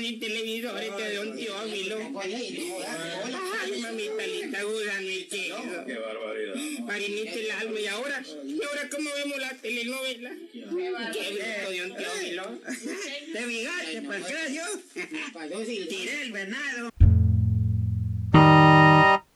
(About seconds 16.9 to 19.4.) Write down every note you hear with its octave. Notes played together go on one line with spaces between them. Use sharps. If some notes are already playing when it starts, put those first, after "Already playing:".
F2 A2
D#3 G3 D#5 A#5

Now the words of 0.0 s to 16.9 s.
ni televisor este don Teófilo. Ay, mamita linda. ¡Qué barbaridad! Marinita el alma, y ahora, y ahora cómo vemos la telenovela. Qué. ¿Te fijaste, Pancracio? Tiré el venado,